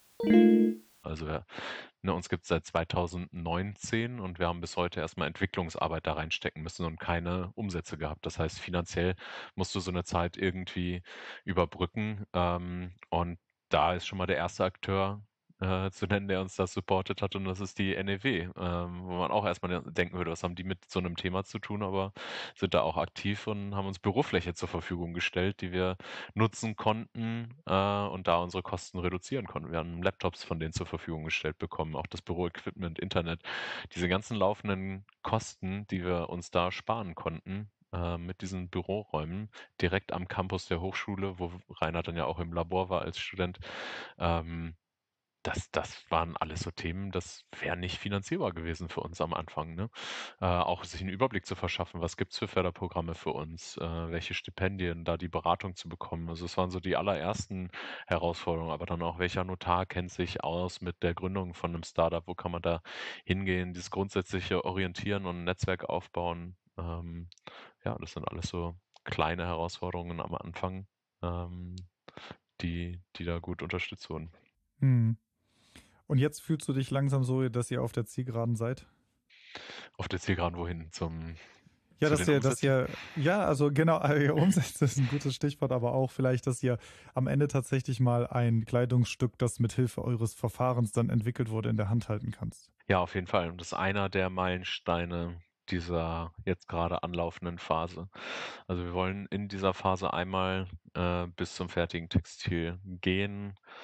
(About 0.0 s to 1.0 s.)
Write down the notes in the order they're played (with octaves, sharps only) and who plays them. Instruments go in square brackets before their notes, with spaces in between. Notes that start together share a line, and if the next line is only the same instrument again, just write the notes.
[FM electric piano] A#4
G#3
D#4
A3
F4